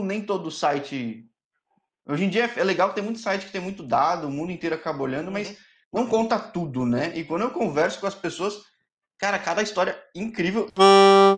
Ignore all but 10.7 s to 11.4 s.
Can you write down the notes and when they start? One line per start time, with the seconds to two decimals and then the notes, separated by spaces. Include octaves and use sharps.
10.79 G3